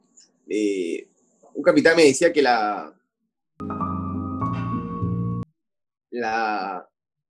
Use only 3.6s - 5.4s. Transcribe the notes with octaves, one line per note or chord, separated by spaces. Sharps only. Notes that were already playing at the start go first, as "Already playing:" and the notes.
Already playing: F#2 D#3 G#3 C4 D#6
D#6
F#2 D6
D#3 G#3 C4
A#1 C#6
A#2 F3 A#3
A#1